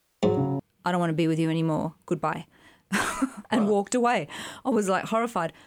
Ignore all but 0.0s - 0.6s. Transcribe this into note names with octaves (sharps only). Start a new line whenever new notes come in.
G#2 F#3
C#3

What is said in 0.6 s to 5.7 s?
I don't want to be with you anymore. Goodbye. and walked away. I was like horrified.